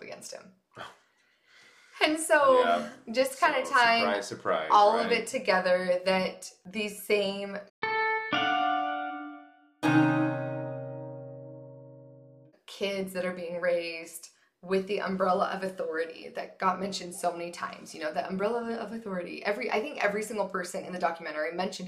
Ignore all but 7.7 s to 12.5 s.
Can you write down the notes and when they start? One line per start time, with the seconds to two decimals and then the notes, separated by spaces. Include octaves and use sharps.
7.83 A4
8.33 D4 F5 F#5
9.83 C3 D#3 C#4 D#4